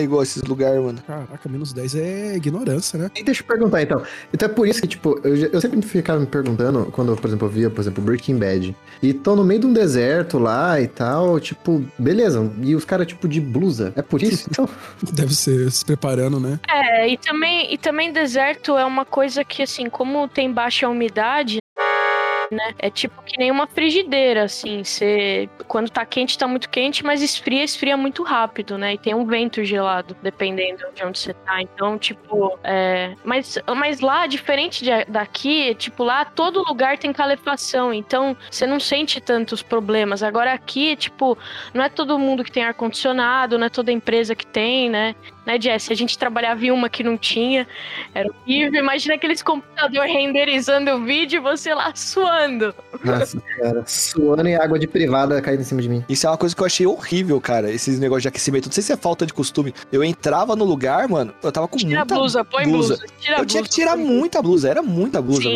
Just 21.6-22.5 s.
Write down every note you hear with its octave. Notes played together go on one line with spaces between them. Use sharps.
G#4 A#4 C#5 D5 F#5